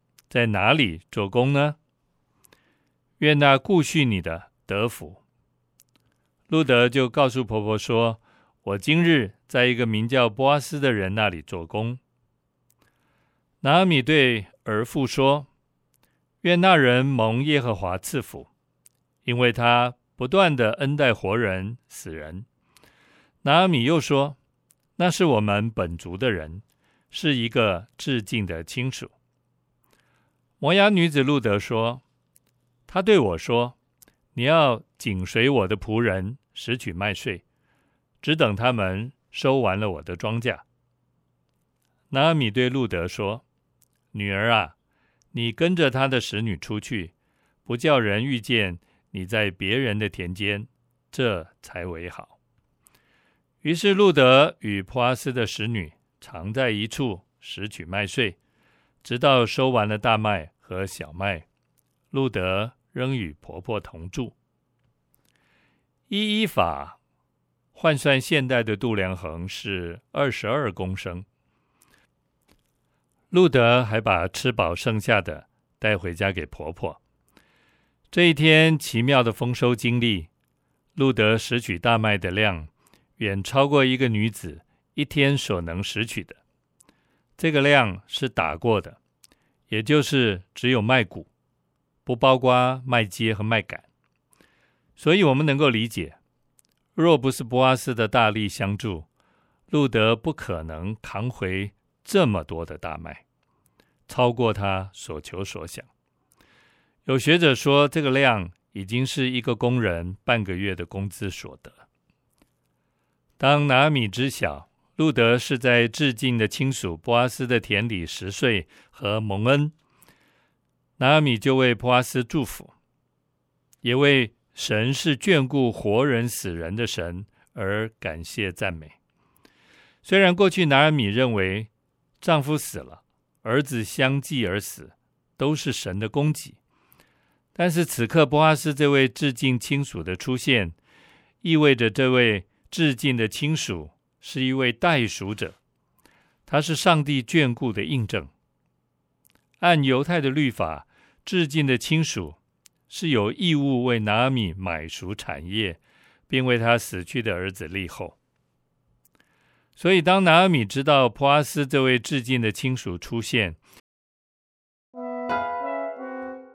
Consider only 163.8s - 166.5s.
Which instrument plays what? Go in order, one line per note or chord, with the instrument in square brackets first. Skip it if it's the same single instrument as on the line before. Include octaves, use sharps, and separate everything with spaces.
[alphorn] B3 [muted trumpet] E5
[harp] G#4 B4 [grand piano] F5 F6
[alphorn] C#4 [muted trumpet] E5
[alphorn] C4 [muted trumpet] F#4